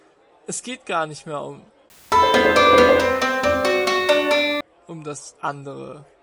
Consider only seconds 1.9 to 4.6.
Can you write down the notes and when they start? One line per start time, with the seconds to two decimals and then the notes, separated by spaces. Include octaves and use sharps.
2.12 A4 B5
2.22 C5
2.34 B3 C5
2.45 C5
2.55 D4 B4
2.67 B4
2.73 C5
2.78 B3 B4
2.89 C5
3.00 C4
3.22 C4
3.43 C4 D5
3.65 F#4
3.87 F#4
4.09 D4
4.31 D4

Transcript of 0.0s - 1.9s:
Es geht gar nicht mehr um,